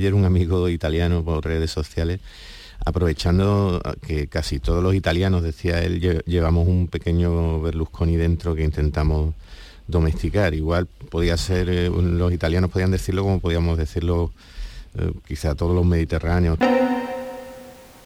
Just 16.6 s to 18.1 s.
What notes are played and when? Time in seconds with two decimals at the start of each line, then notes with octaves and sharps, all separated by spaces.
16.61 B3 C4 A#5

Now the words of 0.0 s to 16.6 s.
ayer un amigo italiano por redes sociales, aprovechando ah, que casi todos los italianos, decía él, lle- llevamos un pequeño Berlusconi dentro que intentamos domesticar. Igual podía ser, eh, los italianos podían decirlo como podíamos decirlo eh, quizá todos los mediterráneos,